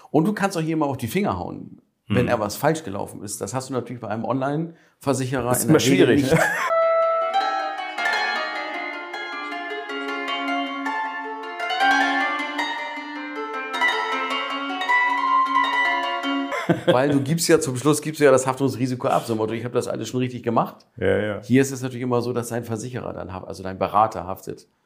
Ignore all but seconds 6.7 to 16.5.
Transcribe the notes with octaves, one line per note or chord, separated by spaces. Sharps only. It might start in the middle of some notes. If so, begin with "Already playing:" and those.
Already playing: E5
A#3
A#3
F#4
G5
D#4 G#5
D#4
F#4
A#3 G#5
A5
F#4 G#5
D#4
D4
F4
F4
G#4 G#5
D4
F4
G#4
C#4
F4
C#4
F4
C#4
C#4 A5
C#4
A4
F4
F4 F5
F#5
C#4 G5
G#5
F4 A5
D4
D4
D4 A#5
D4
D4
C4
A4
C4
F4 A#5
B5
A4 A#5
C4
C#4
C#4
F#4
A#5
F#4 B5
C#4 B5
C6
C#4
C#4 C6
B5
C#4 A#5
B5
F4
C#4
C#4